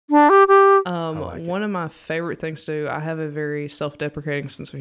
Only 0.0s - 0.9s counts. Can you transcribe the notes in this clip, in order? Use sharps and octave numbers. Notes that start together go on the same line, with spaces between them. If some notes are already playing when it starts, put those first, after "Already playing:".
D4
G4
G4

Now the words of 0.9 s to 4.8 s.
Um, like it. one of my favorite things to do, I have a very self deprecating sense of